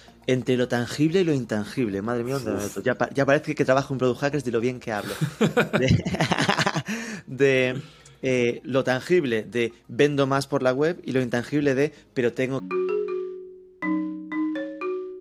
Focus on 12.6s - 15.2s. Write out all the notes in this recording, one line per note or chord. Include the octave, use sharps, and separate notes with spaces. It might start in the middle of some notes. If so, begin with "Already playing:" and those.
Already playing: F#3 C#4
F#4
G#4
F#4
F#3 C#4 D#4
D#4
C#5
F#4